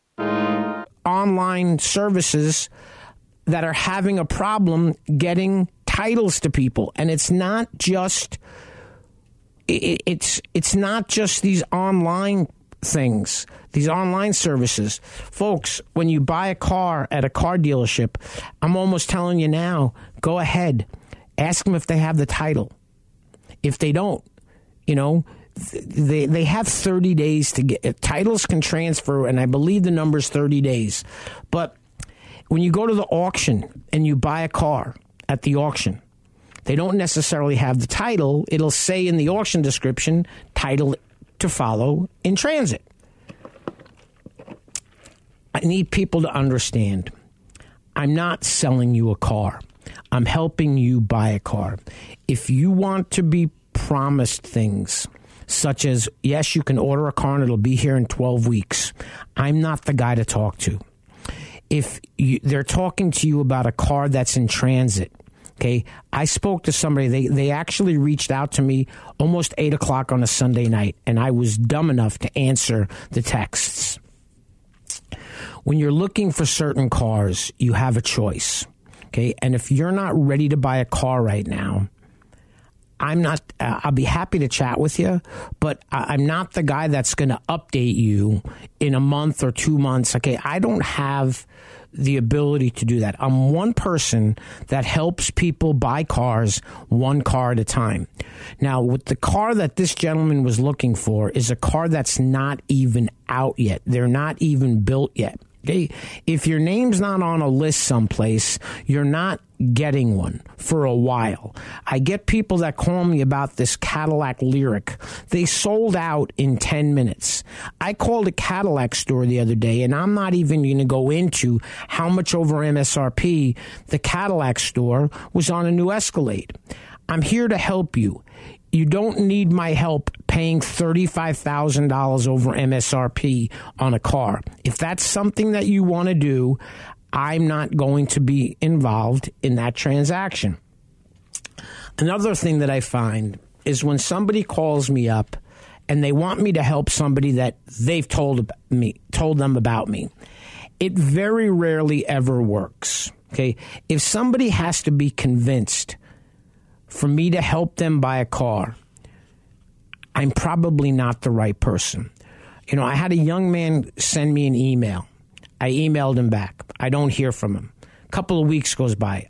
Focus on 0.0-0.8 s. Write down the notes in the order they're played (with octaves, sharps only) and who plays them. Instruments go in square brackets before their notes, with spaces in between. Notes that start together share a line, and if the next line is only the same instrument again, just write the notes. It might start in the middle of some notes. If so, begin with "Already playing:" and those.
[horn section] A2 D#3 G#3 D#4 F4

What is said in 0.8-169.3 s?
online services that are having a problem getting titles to people. And it's not just it's it's not just these online things, these online services. Folks, when you buy a car at a car dealership, I'm almost telling you now, go ahead Ask them if they have the title. If they don't, you know, they they have 30 days to get titles can transfer and I believe the number's 30 days. But when you go to the auction and you buy a car at the auction, they don't necessarily have the title. It'll say in the auction description, title to follow in transit. I need people to understand I'm not selling you a car. I'm helping you buy a car. If you want to be promised things, such as, yes, you can order a car and it'll be here in 12 weeks, I'm not the guy to talk to. If you, they're talking to you about a car that's in transit, Okay. I spoke to somebody. They, they actually reached out to me almost eight o'clock on a Sunday night, and I was dumb enough to answer the texts. When you're looking for certain cars, you have a choice. Okay. And if you're not ready to buy a car right now, I'm not, uh, I'll be happy to chat with you, but I, I'm not the guy that's going to update you in a month or two months. Okay. I don't have the ability to do that. I'm one person that helps people buy cars one car at a time. Now, with the car that this gentleman was looking for is a car that's not even out yet. They're not even built yet. If your name's not on a list someplace, you're not getting one for a while. I get people that call me about this Cadillac Lyriq. They sold out in 10 minutes. I called a Cadillac store the other day and I'm not even going to go into how much over MSRP the Cadillac store was on a new Escalade. I'm here to help you. You don't need my help paying $35,000 over MSRP on a car. If that's something that you want to do, I'm not going to be involved in that transaction. Another thing that I find is when somebody calls me up and they want me to help somebody that they've told me told them about me. It very rarely ever works. Okay? If somebody has to be convinced for me to help them buy a car, I'm probably not the right person. You know, I had a young man send me an email. I emailed him back. I don't hear from him. A couple of weeks goes by.